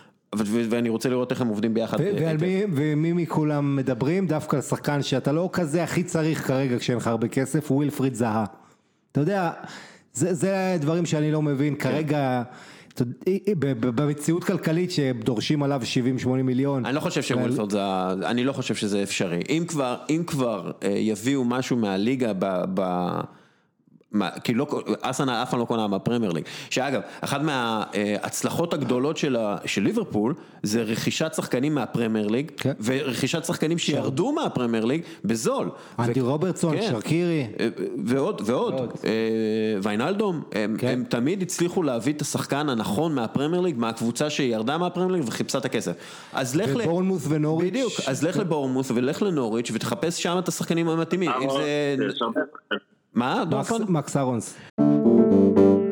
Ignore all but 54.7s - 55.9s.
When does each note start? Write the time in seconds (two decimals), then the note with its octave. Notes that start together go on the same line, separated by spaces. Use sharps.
54.78 D3 A3
55.04 A#2 G3
55.17 A3
55.31 G2
55.56 G2 G3